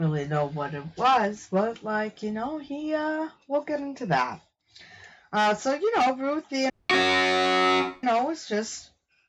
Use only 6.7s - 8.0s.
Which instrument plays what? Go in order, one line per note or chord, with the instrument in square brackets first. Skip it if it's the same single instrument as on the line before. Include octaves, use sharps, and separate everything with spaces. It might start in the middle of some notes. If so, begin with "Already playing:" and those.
[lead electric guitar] C#4 F#4